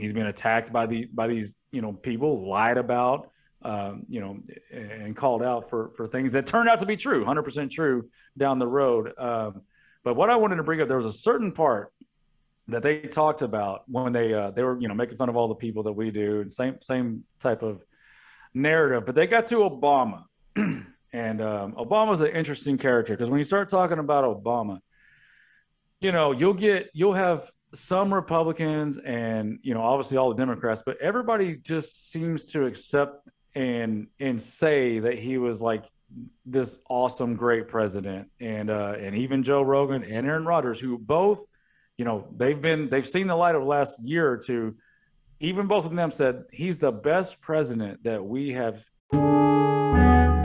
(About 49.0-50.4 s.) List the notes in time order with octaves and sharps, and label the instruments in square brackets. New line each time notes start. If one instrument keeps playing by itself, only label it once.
[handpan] D3 D4 [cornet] G#4
[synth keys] D#2 F#3 [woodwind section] B3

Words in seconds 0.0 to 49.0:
He's been attacked by the by these you know people, lied about, um, you know, and called out for for things that turned out to be true, hundred percent true down the road. Um, but what I wanted to bring up, there was a certain part that they talked about when they uh, they were you know making fun of all the people that we do and same same type of narrative. But they got to Obama, and um, Obama's an interesting character because when you start talking about Obama, you know you'll get you'll have some Republicans and you know obviously all the Democrats, but everybody just seems to accept and and say that he was like this awesome great president and uh and even Joe Rogan and Aaron Rodgers who both you know they've been they've seen the light of the last year or two even both of them said he's the best president that we have